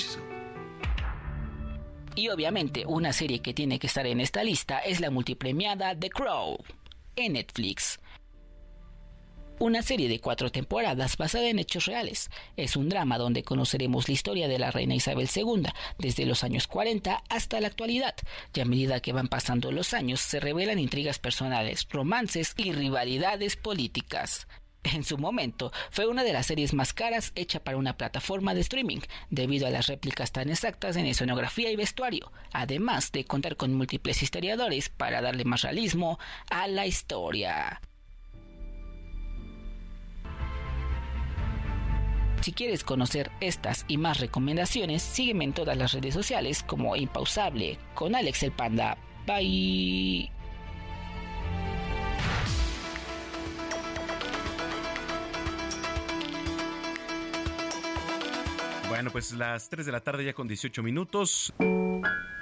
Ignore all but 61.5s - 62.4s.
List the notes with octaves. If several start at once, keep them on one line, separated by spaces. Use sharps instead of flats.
F#3 A4 D7
F6 F#6 G#6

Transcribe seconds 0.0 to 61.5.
Y obviamente una serie que tiene que estar en esta lista es la multipremiada The Crow en Netflix. Una serie de cuatro temporadas basada en hechos reales. Es un drama donde conoceremos la historia de la reina Isabel II desde los años 40 hasta la actualidad. Y a medida que van pasando los años se revelan intrigas personales, romances y rivalidades políticas. En su momento, fue una de las series más caras hecha para una plataforma de streaming, debido a las réplicas tan exactas en escenografía y vestuario, además de contar con múltiples historiadores para darle más realismo a la historia. Si quieres conocer estas y más recomendaciones, sígueme en todas las redes sociales como Impausable con Alex el Panda. Bye. Bueno, pues las 3 de la tarde ya con 18 minutos.